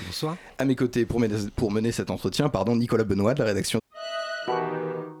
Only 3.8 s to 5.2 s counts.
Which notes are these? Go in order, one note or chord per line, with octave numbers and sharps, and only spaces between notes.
D#5 E5 F#6
B2 D#3 E3 F#4 G4 B4